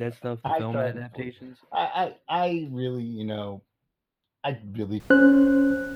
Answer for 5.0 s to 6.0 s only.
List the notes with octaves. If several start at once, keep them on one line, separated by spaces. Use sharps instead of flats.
C#4 C5 F#6